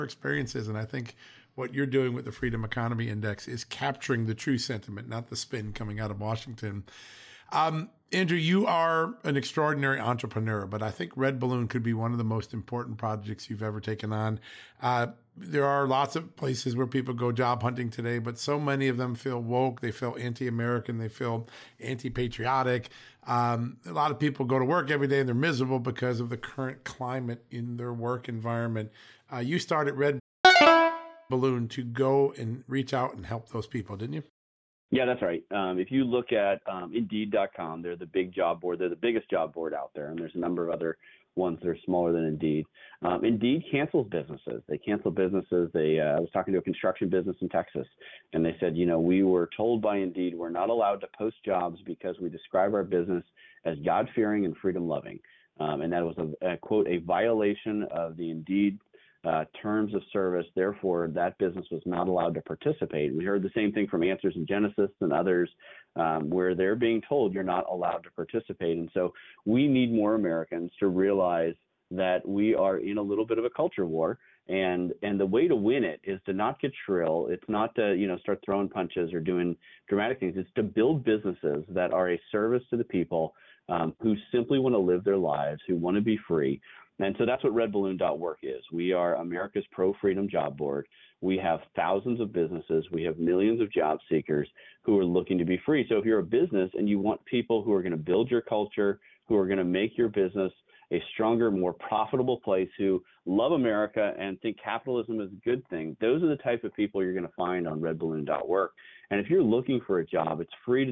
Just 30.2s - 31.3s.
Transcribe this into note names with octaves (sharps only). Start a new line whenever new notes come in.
F#4
F#5
F5
D4
E4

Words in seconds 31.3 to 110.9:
Balloon to go and reach out and help those people, didn't you? Yeah, that's right. Um, if you look at um, Indeed.com, they're the big job board. They're the biggest job board out there, and there's a number of other ones that are smaller than Indeed. Um, Indeed cancels businesses. They cancel businesses. They uh, I was talking to a construction business in Texas, and they said, you know, we were told by Indeed we're not allowed to post jobs because we describe our business as God fearing and freedom loving. Um, and that was a, a, quote a violation of the Indeed uh, terms of service. Therefore, that business was not allowed to participate. We heard the same thing from Answers in Genesis and others, um, where they're being told you're not allowed to participate. And so, we need more Americans to realize that we are in a little bit of a culture war. And and the way to win it is to not get shrill. It's not to you know start throwing punches or doing dramatic things. It's to build businesses that are a service to the people um, who simply want to live their lives, who want to be free, and so that's what redballoon.work is. We are America's pro freedom job board. We have thousands of businesses. We have millions of job seekers who are looking to be free. So if you're a business and you want people who are going to build your culture, who are going to make your business a stronger, more profitable place who love America and think capitalism is a good thing. Those are the type of people you're going to find on redballoon.work. And if you're looking for a job, it's free to